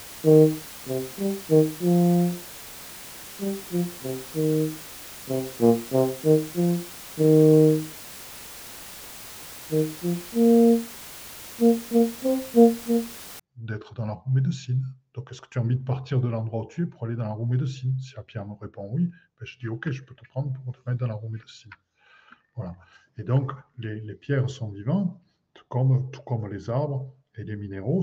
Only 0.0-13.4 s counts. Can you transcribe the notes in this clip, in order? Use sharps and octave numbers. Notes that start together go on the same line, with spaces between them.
D#3
C3
G3
D#3
F3
G3
F3
C3
D#3
C3
A#2
C3
D#3
F3
D#3
D#3
F3
A#3
A#3
A#3
C4
A#3
A#3